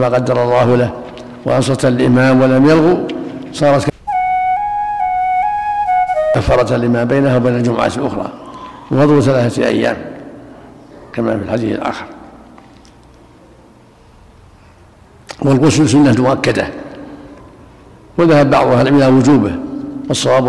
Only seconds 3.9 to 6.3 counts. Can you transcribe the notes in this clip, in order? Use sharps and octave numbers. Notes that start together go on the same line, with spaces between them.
G#5
F#5
G#5
F#5
G#5
F#5
F#5
D#5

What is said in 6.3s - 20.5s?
كفارة لما بينها وبين الجمعة الأخرى وفضل ثلاثة أيام كما في الحديث الآخر. والغسل سنة مؤكدة وذهب بعض أهل إلى وجوبه والصواب